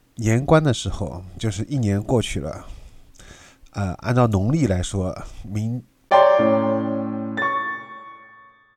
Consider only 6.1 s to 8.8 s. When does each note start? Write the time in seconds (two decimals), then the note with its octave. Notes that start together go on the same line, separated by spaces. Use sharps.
6.11 C#5 D5 G5 A#5 C6
6.39 A2 C#4
7.37 C#6 A6